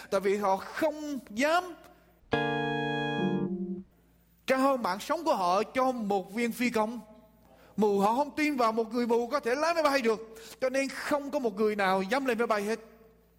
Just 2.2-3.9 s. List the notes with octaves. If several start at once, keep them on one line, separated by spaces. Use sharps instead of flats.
D3 A#3 G#5
F#3 G3 F4